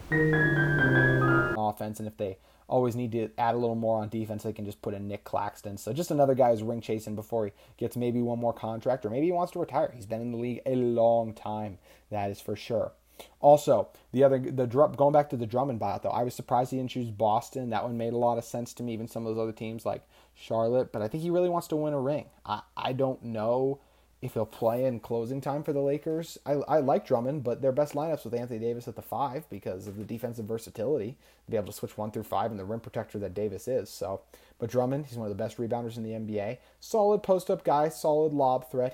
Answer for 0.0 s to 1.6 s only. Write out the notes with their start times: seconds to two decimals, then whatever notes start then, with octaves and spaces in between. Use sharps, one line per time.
0.11 D#3 A#6
0.33 G#6
0.44 D3
0.56 G6
0.78 C3 G6
0.95 G#6
1.21 D#6
1.28 F6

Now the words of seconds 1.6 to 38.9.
offense. And if they always need to add a little more on defense, they can just put in Nic Claxton. So just another guy who's ring chasing before he gets maybe one more contract, or maybe he wants to retire. He's been in the league a long time, that is for sure. Also, the other the going back to the Drummond buyout though, I was surprised he didn't choose Boston. That one made a lot of sense to me. Even some of those other teams like Charlotte, but I think he really wants to win a ring. I I don't know if he'll play in closing time for the Lakers. I, I like Drummond, but their best lineups with Anthony Davis at the five because of the defensive versatility to be able to switch one through five and the rim protector that Davis is. So, but Drummond, he's one of the best rebounders in the NBA. Solid post up guy, solid lob threat.